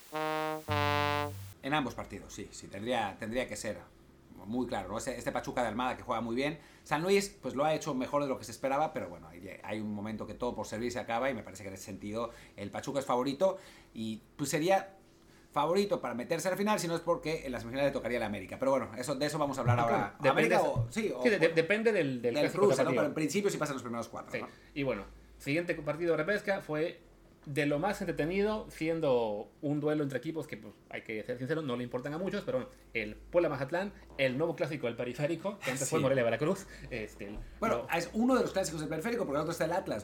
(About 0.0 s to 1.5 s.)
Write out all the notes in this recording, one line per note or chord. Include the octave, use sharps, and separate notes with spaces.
D#3
G2 D3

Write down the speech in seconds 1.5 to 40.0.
En ambos partidos, sí, sí, tendría, tendría que ser muy claro, este, este, Pachuca de Almada que juega muy bien. San Luis, pues lo ha hecho mejor de lo que se esperaba, pero bueno, hay, un momento que todo por servir se acaba y me parece que en ese sentido el Pachuca es favorito y pues sería favorito para meterse al final, si no es porque en las semifinales le tocaría la América. Pero bueno, eso, de eso vamos a hablar ahora. Depende, América o, sí, depende del, del, del cruce, ¿no? Pero en principio sí pasan los primeros cuatro. Sí. Y bueno, siguiente partido de repesca fue de lo más entretenido, siendo un duelo entre equipos que, pues, hay que ser sincero, no le importan a muchos, pero bueno, el Puebla Mazatlán, el nuevo clásico del periférico, que antes fue Morelia Veracruz. Este, bueno, es uno de los clásicos del periférico, porque el otro está el Atlas,